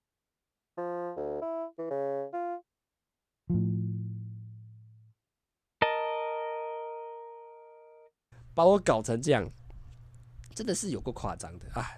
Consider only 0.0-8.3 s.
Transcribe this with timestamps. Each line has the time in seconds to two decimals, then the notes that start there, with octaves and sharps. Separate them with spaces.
0.77 F3
1.16 D2
1.42 E4
1.78 E3
1.90 C#3
2.33 F4
3.50 A2 F3
5.82 A#4 D#5 A5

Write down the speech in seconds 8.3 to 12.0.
把我搞成这样，真的是有够夸张的啊！